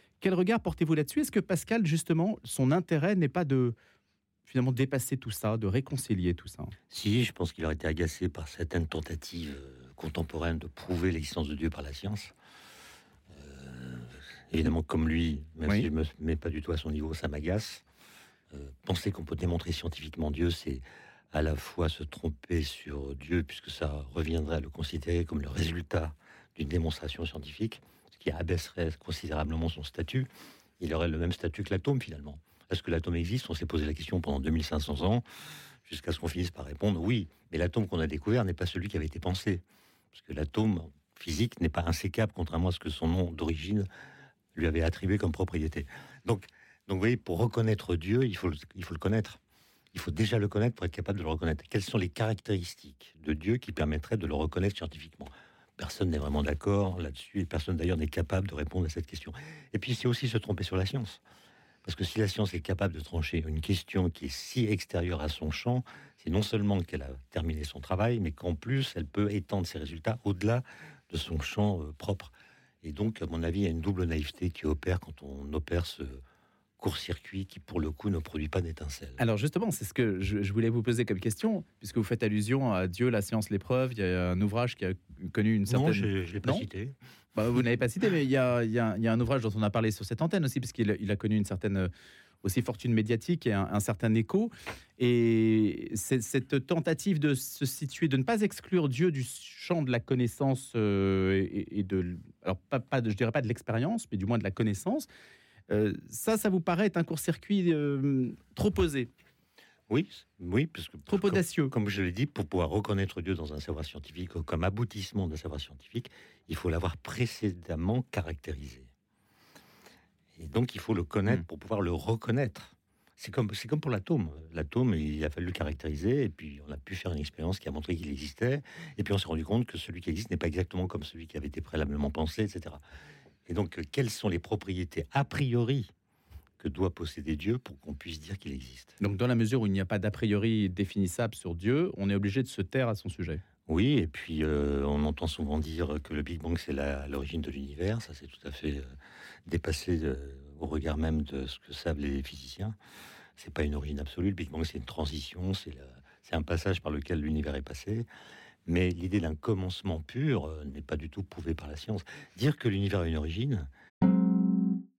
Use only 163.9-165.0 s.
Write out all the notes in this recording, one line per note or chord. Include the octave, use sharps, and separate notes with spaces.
F#3 G#3 C4